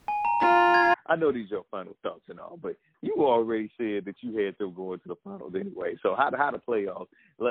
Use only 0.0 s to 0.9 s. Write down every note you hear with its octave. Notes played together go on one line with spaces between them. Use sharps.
G#5
A#5
F4 A#5
G#6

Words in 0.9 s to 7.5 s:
I know these are your final thoughts and all, but you already said that you had them going to the finals anyway. So how how the playoffs?